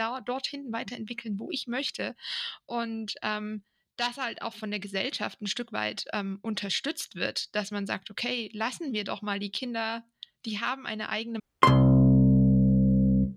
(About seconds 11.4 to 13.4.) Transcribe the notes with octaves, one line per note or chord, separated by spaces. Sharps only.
C2 C6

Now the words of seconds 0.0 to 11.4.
da dorthin weiterentwickeln, wo ich möchte. Und ähm, das halt auch von der Gesellschaft ein Stück weit ähm, unterstützt wird, dass man sagt, okay, lassen wir doch mal die Kinder, die haben eine eigene